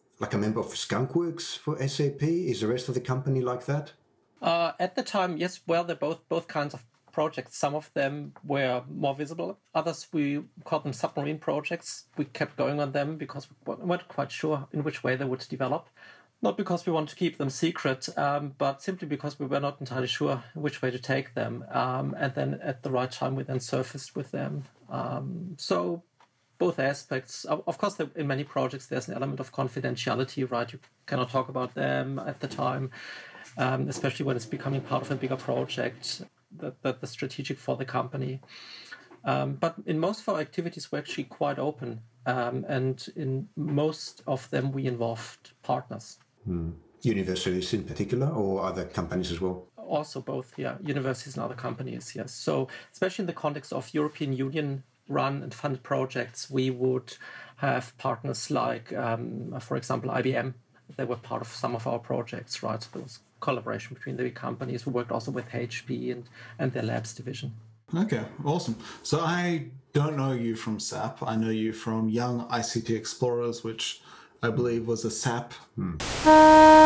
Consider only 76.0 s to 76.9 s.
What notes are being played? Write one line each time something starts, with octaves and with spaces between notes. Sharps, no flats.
D#4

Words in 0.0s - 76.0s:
like a member of skunkworks for SAP? Is the rest of the company like that? Uh, at the time, yes. Well, they're both both kinds of projects. Some of them were more visible. Others we called them submarine projects. We kept going on them because we weren't quite sure in which way they would develop not because we want to keep them secret, um, but simply because we were not entirely sure which way to take them. Um, and then at the right time, we then surfaced with them. Um, so both aspects. Of course, in many projects, there's an element of confidentiality, right? You cannot talk about them at the time, um, especially when it's becoming part of a bigger project that, that the strategic for the company. Um, but in most of our activities, we're actually quite open. Um, and in most of them, we involved partners. Hmm. Universities in particular, or other companies as well? Also, both, yeah, universities and other companies, yes. So, especially in the context of European Union run and funded projects, we would have partners like, um, for example, IBM. They were part of some of our projects, right? So there was collaboration between the companies. We worked also with HP and, and their labs division. Okay, awesome. So I don't know you from SAP. I know you from Young ICT Explorers, which I believe was a SAP hmm.